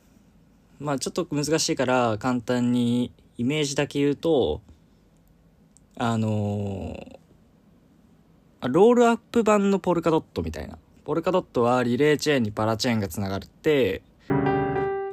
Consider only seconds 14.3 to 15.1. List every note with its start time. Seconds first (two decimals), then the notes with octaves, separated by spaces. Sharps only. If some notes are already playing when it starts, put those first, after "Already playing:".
Already playing: E1 D2 C#3 G3
14.46 G4
14.76 G4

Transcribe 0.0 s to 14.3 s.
まあちょっと難しいから簡単にイメージだけ言うと、あのー、ロールアップ版のポルカドットみたいな。ポルカドットはリレーチェーンにパラチェーンがつながって、